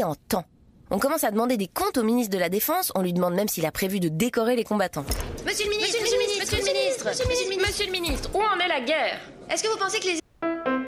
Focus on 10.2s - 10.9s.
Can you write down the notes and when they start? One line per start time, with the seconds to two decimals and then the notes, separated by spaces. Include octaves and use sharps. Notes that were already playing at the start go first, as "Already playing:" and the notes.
10.42 E4
10.66 C4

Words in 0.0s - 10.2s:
en temps. On commence à demander des comptes au ministre de la Défense, on lui demande même s'il a prévu de décorer les combattants. Monsieur le ministre, monsieur le ministre, monsieur le ministre, monsieur le ministre, où en est la guerre? Est-ce que vous pensez que les